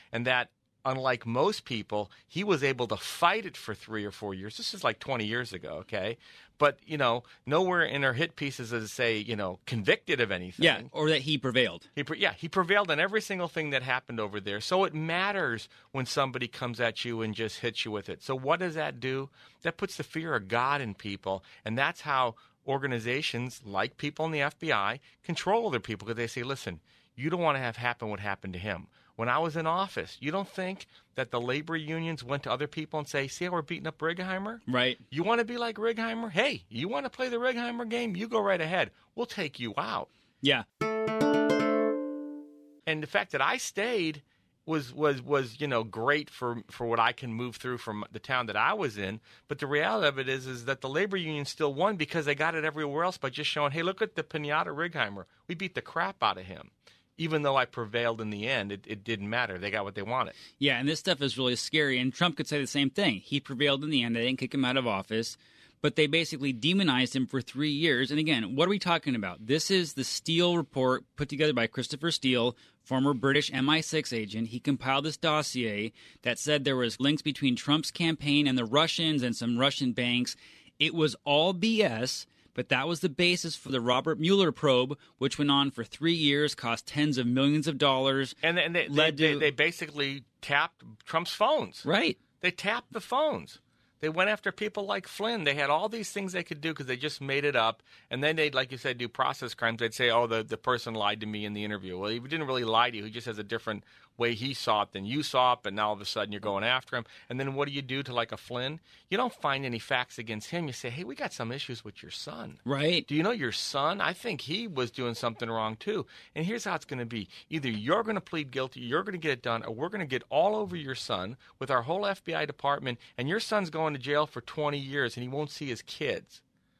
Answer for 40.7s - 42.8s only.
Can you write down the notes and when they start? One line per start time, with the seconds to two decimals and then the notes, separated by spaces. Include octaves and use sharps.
40.81 A3 A4
41.07 A3
41.21 D4
41.34 A3
41.50 C5
41.59 A3 A4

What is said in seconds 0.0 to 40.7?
and that unlike most people, he was able to fight it for three or four years. This is like 20 years ago, okay? But, you know, nowhere in her hit pieces does it say, you know, convicted of anything. Yeah, or that he prevailed. He pre- yeah, he prevailed on every single thing that happened over there. So it matters when somebody comes at you and just hits you with it. So what does that do? That puts the fear of God in people, and that's how organizations like people in the FBI control other people because they say, "Listen, you don't want to have happen what happened to him." When I was in office, you don't think that the labor unions went to other people and say, "See how we're beating up Righeimer?" Right. You want to be like Righeimer? Hey, you want to play the Righeimer game? You go right ahead. We'll take you out. Yeah.